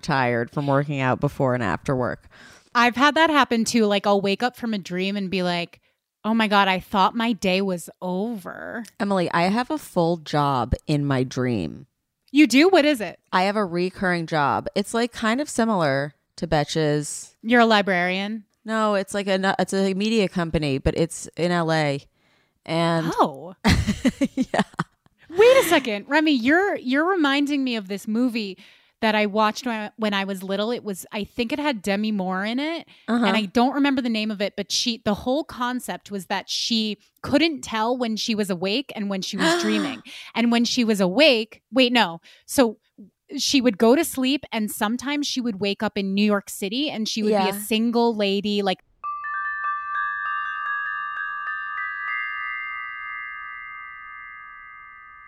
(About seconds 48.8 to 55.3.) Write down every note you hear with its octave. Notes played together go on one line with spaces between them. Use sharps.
D6
A6
G6
A6
D6 G6
G6 G#6
D#6
G6
G6
G#6
D#6 A6
G6 G#6
D#6 A6
G6 B6
D#6 C7